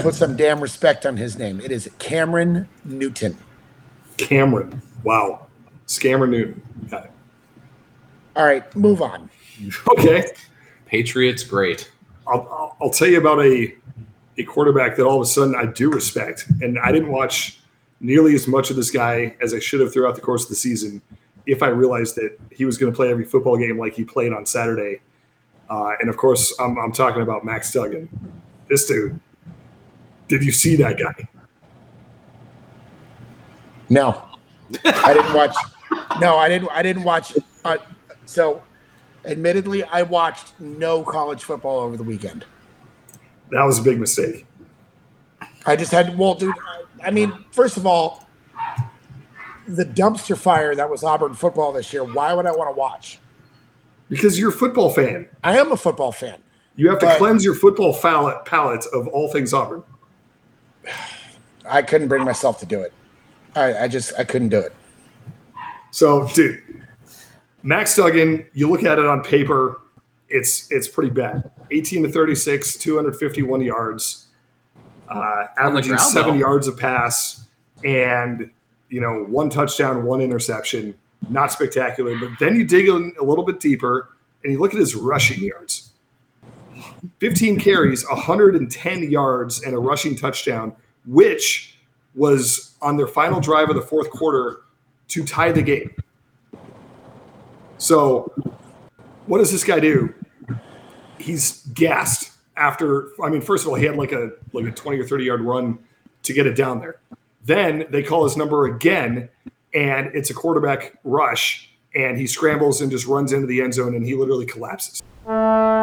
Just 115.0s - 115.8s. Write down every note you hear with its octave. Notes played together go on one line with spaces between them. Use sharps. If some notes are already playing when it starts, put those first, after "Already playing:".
A3